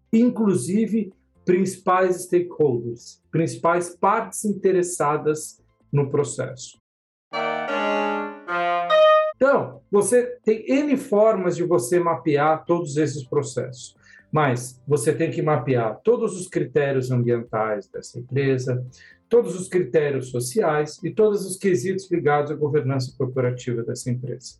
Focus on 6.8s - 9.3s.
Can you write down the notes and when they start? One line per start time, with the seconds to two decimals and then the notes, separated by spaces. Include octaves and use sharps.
7.33 D#3 A#3 D5 E5 F#5 G5
7.68 G#3 C#4 D4
8.48 F3
8.90 D#5